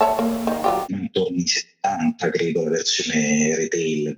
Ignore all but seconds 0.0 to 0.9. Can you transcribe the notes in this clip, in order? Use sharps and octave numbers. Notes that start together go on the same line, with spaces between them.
C#5 E5 A5
A#3
D#3 A#3
F#3 F4 G4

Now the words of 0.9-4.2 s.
non intorno ai 70 credo la versione retail